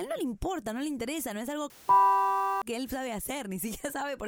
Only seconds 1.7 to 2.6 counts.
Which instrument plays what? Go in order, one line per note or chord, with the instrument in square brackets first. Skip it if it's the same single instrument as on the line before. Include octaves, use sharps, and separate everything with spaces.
[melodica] G4 [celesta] B5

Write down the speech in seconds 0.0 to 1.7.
él no le importa, no le interesa, no es algo